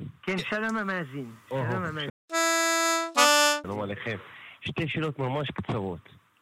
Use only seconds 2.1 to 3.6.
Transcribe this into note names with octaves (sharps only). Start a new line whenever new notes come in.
E4
B3 D4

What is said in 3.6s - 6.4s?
שלום עליכם. שתי שאלות ממש קצרות.